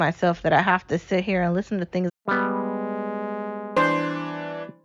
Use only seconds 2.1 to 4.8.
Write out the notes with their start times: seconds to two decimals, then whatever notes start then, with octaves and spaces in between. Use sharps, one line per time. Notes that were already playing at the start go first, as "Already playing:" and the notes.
2.28 G3 G#3 B3
3.77 E3 D4 C5